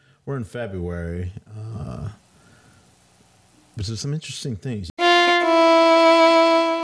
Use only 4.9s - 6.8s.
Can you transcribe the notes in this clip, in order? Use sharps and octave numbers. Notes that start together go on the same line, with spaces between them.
F4
E4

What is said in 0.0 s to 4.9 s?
we're in February. Uh, but there's some interesting things.